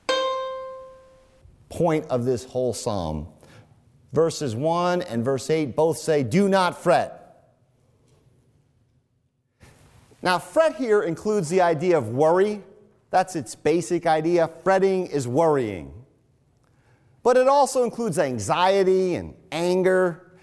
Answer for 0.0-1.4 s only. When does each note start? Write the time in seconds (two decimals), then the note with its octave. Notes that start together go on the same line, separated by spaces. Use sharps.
0.09 C5